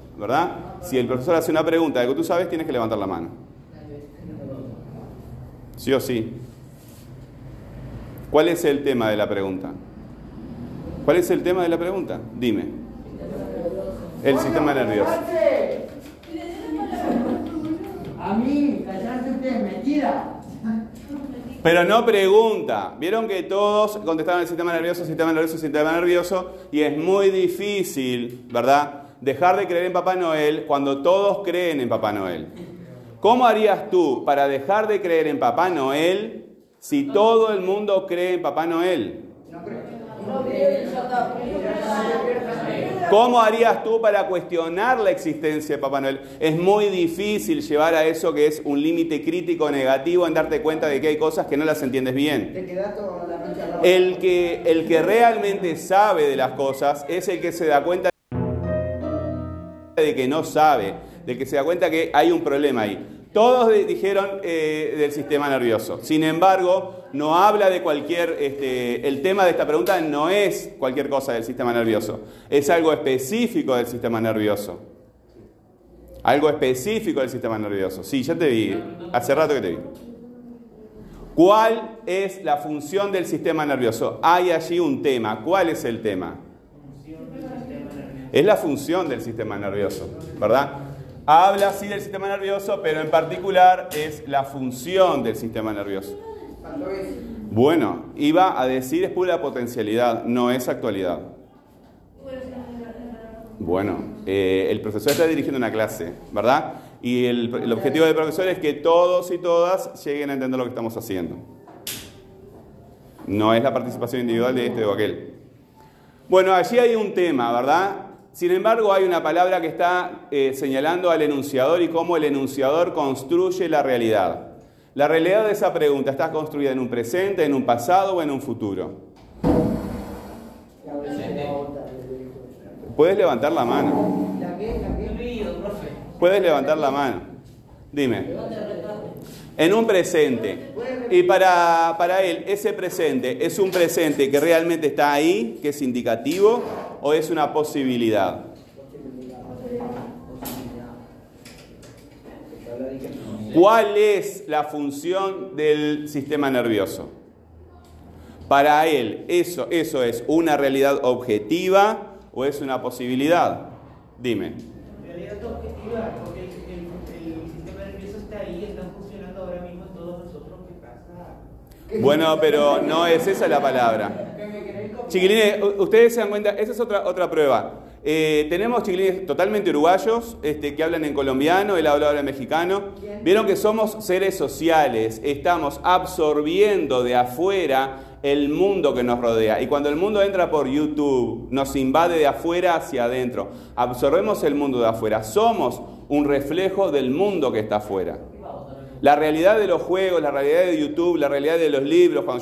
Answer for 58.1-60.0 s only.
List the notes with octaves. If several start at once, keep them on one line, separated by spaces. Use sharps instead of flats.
F2 B2
C5 D#5
D#4 D5 E5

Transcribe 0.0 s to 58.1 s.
¿verdad? Si el profesor hace una pregunta de que tú sabes, tienes que levantar la mano. Sí o sí. ¿Cuál es el tema de la pregunta? ¿Cuál es el tema de la pregunta? Dime. El sistema nervioso. A mí, callarse usted es mentira. Pero no pregunta. Vieron que todos contestaron el sistema nervioso, sistema nervioso, sistema nervioso, y es muy difícil, ¿verdad? Dejar de creer en Papá Noel cuando todos creen en Papá Noel. ¿Cómo harías tú para dejar de creer en Papá Noel si todo el mundo cree en Papá Noel? ¿Cómo harías tú para cuestionar la existencia de Papá Noel? Es muy difícil llevar a eso que es un límite crítico negativo en darte cuenta de que hay cosas que no las entiendes bien. El que, el que realmente sabe de las cosas es el que se da cuenta